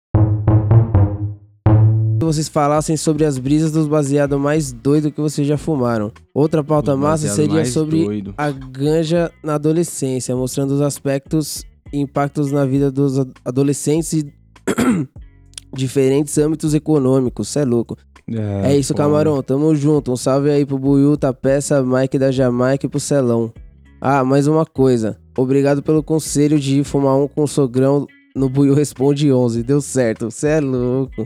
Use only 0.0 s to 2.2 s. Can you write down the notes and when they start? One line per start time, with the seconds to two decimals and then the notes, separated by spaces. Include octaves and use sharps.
0.14 A2
0.23 G#2
0.47 A2
0.71 A#2
0.94 G#2
1.66 A2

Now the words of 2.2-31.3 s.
vocês falassem sobre as brisas dos baseados mais doidos que vocês já fumaram. Outra pauta massa seria sobre doido. a ganja na adolescência, mostrando os aspectos e impactos na vida dos ad- adolescentes e diferentes âmbitos econômicos. Cê é louco. É, isso, foda. camarão. Tamo junto. Um salve aí pro Buiu, Tapeça, Mike da Jamaica e pro Celão. Ah, mais uma coisa. Obrigado pelo conselho de ir fumar um com o sogrão no Buiu Responde 11. Deu certo. Cê é louco.